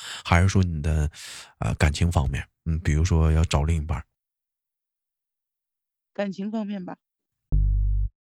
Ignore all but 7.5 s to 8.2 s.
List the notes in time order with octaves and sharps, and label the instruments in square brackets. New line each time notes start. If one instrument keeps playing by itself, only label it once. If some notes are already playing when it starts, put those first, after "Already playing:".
[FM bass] G1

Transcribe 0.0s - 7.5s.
还是说你的呃感情方面？嗯，比如说要找另一半，感情方面吧。